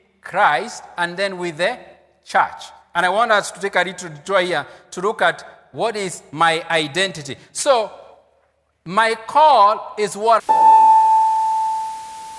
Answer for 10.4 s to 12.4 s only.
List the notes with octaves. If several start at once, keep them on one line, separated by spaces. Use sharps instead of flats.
G#5 A5